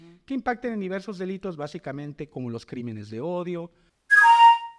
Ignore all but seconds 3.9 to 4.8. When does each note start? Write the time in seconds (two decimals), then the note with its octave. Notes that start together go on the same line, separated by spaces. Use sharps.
4.11 G#6
4.17 D#6
4.23 A#5